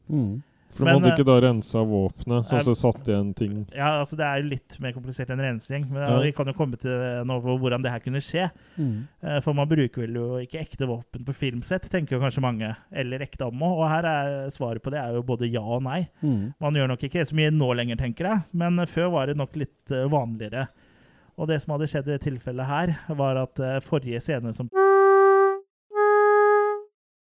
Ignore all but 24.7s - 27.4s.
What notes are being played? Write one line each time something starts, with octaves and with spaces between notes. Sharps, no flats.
G4
G#4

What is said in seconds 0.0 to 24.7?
Mm. For Men, de hadde eh, ikke da rensa våpenet, så, så satt igjen ting Ja, altså Det er jo litt mer komplisert enn rensing. Men Ja. vi kan jo komme til nå på hvordan det her kunne skje. Mm. Eh, For man bruker vel jo ikke ekte våpen på filmsett, tenker jo kanskje mange. Eller ekte ammo. Og her er svaret på det er jo både ja og nei. Mm. Man gjør nok ikke så mye nå lenger, tenker jeg, men før var det nok litt eh, vanligere. Og det som hadde skjedd i dette tilfellet her, var at eh, forrige scene som